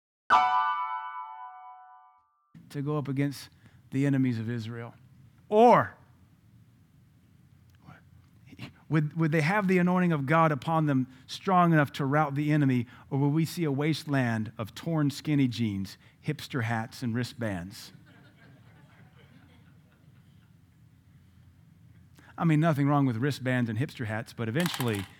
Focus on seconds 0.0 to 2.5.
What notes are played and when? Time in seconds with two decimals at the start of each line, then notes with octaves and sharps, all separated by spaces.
0.30 F#5 A5 B5 D6 E6 F#6